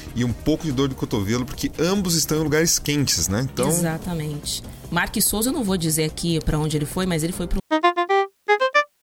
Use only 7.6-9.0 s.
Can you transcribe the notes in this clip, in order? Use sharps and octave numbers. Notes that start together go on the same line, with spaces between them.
D#4
F4
F4
G4
G#4
C5
D5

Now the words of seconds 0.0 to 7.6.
E um pouco de dor de cotovelo, porque ambos estão em lugares quentes, né? Então... Exatamente. Marques Souza, eu não vou dizer aqui para onde ele foi, mas ele foi para